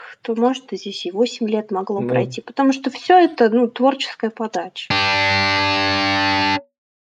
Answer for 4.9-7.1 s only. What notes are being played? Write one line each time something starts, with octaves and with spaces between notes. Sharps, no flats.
D4 G4